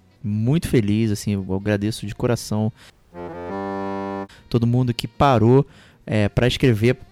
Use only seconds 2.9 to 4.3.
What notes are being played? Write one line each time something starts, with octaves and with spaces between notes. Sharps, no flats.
F2 F3
E3
F2 F3
G2 G3